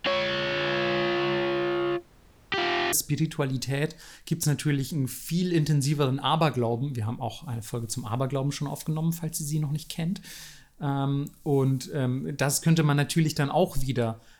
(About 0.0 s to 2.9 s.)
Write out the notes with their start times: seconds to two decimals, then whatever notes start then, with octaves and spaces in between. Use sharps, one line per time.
0.06 F4 C#5
2.54 F4 G4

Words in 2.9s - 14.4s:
Spiritualität gibt es natürlich einen viel intensiveren Aberglauben. Wir haben auch eine Folge zum Aberglauben schon aufgenommen, falls ihr sie noch nicht kennt. Ähm, und ähm, das könnte man natürlich dann auch wieder